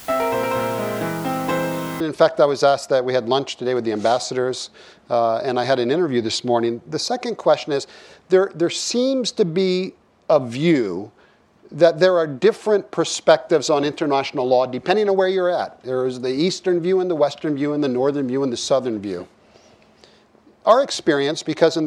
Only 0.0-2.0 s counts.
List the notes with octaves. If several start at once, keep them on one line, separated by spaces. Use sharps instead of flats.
C4 E5
A#4
A#2 C5
A#4
C5
A#2 A#4
G#3
E3
C4
E3 C5